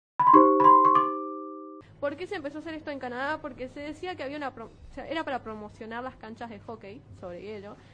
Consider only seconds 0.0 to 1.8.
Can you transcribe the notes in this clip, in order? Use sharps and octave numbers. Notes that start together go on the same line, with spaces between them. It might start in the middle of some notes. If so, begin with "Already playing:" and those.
B5
C6
D#4 G4 C5 C#6
B5
C6
C#6
D6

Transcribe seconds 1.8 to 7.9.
¿Por qué se empezó a hacer esto en Canadá? Porque se decía que había una... pro- o sea, era para promocionar las canchas de hockey sobre hielo.